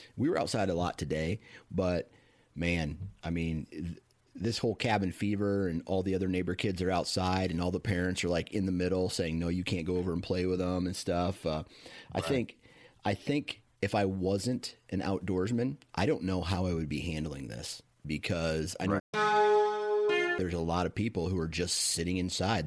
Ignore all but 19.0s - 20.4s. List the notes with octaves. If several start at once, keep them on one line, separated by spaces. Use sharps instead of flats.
G#3
F4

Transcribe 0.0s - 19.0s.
we were outside a lot today, but man, I mean. This whole cabin fever and all the other neighbor kids are outside, and all the parents are like in the middle saying, "No, you can't go over and play with them and stuff." Uh, I think I think if I wasn't an outdoorsman, I don't know how I would be handling this because I know Right.